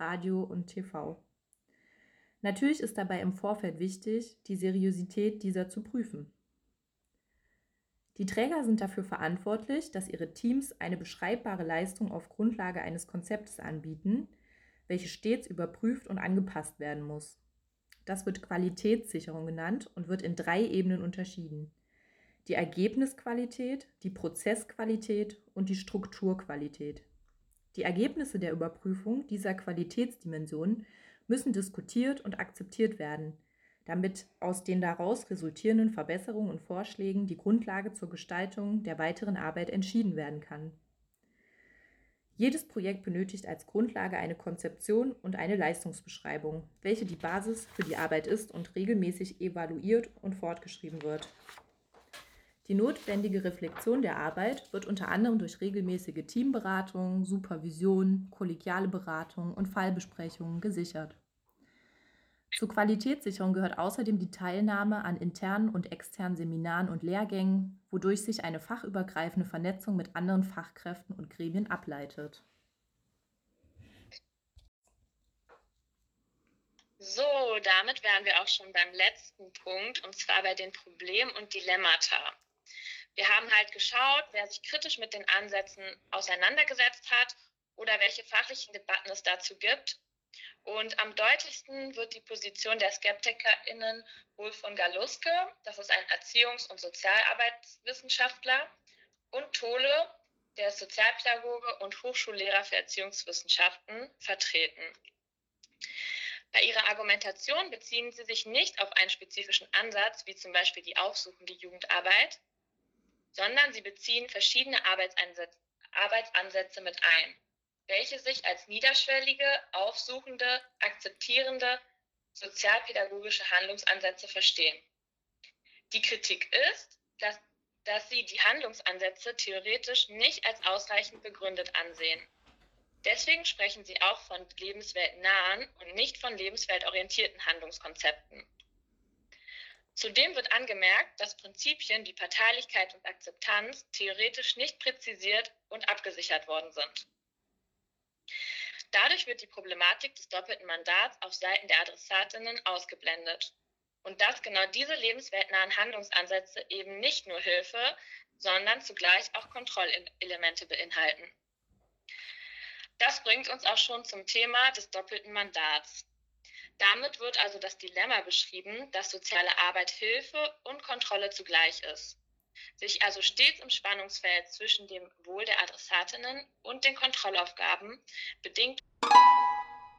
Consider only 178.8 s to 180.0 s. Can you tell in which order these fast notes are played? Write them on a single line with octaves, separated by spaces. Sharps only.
D6 D#6 G#5 B5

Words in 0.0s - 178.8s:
Radio und TV. Natürlich ist dabei im Vorfeld wichtig, die Seriosität dieser zu prüfen. Die Träger sind dafür verantwortlich, dass ihre Teams eine beschreibbare Leistung auf Grundlage eines Konzeptes anbieten, welche stets überprüft und angepasst werden muss. Das wird Qualitätssicherung genannt und wird in drei Ebenen unterschieden. Die Ergebnisqualität, die Prozessqualität und die Strukturqualität. Die Ergebnisse der Überprüfung dieser Qualitätsdimensionen müssen diskutiert und akzeptiert werden, damit aus den daraus resultierenden Verbesserungen und Vorschlägen die Grundlage zur Gestaltung der weiteren Arbeit entschieden werden kann. Jedes Projekt benötigt als Grundlage eine Konzeption und eine Leistungsbeschreibung, welche die Basis für die Arbeit ist und regelmäßig evaluiert und fortgeschrieben wird. Die notwendige Reflexion der Arbeit wird unter anderem durch regelmäßige Teamberatung, Supervision, kollegiale Beratung und Fallbesprechungen gesichert. Zur Qualitätssicherung gehört außerdem die Teilnahme an internen und externen Seminaren und Lehrgängen, wodurch sich eine fachübergreifende Vernetzung mit anderen Fachkräften und Gremien ableitet. So, damit wären wir auch schon beim letzten Punkt, und zwar bei den Problemen und Dilemmata. Wir haben halt geschaut, wer sich kritisch mit den Ansätzen auseinandergesetzt hat oder welche fachlichen Debatten es dazu gibt und am deutlichsten wird die Position der SkeptikerInnen wohl von Galuske, das ist ein Erziehungs- und Sozialarbeitswissenschaftler, und Tole, der ist Sozialpädagoge und Hochschullehrer für Erziehungswissenschaften, vertreten. Bei ihrer Argumentation beziehen sie sich nicht auf einen spezifischen Ansatz, wie zum Beispiel die aufsuchende Jugendarbeit, sondern sie beziehen verschiedene Arbeitsansätze mit ein welche sich als niederschwellige, aufsuchende, akzeptierende, sozialpädagogische Handlungsansätze verstehen. Die Kritik ist, dass, dass sie die Handlungsansätze theoretisch nicht als ausreichend begründet ansehen. Deswegen sprechen sie auch von lebensweltnahen und nicht von lebensweltorientierten Handlungskonzepten. Zudem wird angemerkt, dass Prinzipien wie Parteilichkeit und Akzeptanz theoretisch nicht präzisiert und abgesichert worden sind. Dadurch wird die Problematik des doppelten Mandats auf Seiten der Adressatinnen ausgeblendet. Und dass genau diese lebensweltnahen Handlungsansätze eben nicht nur Hilfe, sondern zugleich auch Kontrollelemente beinhalten. Das bringt uns auch schon zum Thema des doppelten Mandats. Damit wird also das Dilemma beschrieben, dass soziale Arbeit Hilfe und Kontrolle zugleich ist, sich also stets im Spannungsfeld zwischen dem Wohl der Adressatinnen und den Kontrollaufgaben, bedingt